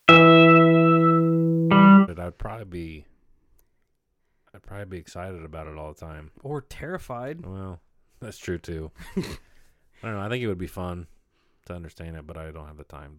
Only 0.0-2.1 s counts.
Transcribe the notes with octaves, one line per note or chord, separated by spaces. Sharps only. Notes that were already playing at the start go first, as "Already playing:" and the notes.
E3 E5
G3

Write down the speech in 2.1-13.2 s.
it, I'd probably be. I'd probably be excited about it all the time. Or terrified. Well, that's true too. I don't know. I think it would be fun. To understand it, but I don't have the time